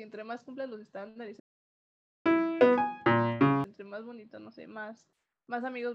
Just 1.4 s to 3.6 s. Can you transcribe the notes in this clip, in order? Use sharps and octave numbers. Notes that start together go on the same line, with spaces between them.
E4
B3
G#5
A#2
C#3